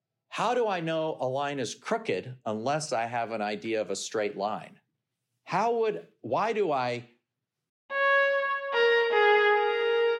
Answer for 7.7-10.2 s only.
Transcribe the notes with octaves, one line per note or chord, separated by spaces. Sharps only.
C#5
A#4
G#4
A#4